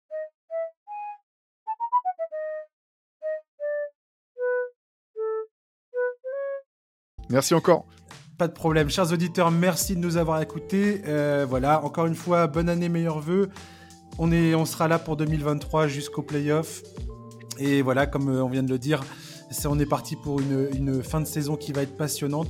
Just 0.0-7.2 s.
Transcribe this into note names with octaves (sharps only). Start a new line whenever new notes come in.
D#5
E5
G#5
A5
A#5
B5
F#5
E5
D#5
D#5
D5
B4
A4
B4
C5
C#5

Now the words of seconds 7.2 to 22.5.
Merci encore. Pas de problème. Chers auditeurs, merci de nous avoir écoutés. voilà, encore une fois, bonne année, meilleurs vœux. On, est, on sera là pour 2023 jusqu'au playoff. Et voilà, comme euh, on vient de le dire, on est parti pour une, fin de saison qui va être passionnante.